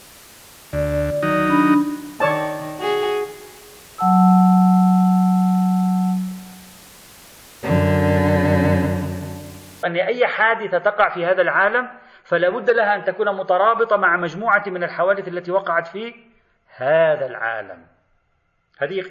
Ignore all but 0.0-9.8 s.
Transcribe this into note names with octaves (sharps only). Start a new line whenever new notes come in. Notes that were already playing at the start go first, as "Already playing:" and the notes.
D2 D5
D#3 F#3 D#4
D4 B5
D#3 C#5 D5 A5
F#4 G#4
F#3 F#5 A5 E6
F#2 D3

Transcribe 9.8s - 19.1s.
أن أي حادثة تقع في هذا العالم فلا بد لها أن تكون مترابطة مع مجموعة من الحوادث التي وقعت في هذا العالم. هذه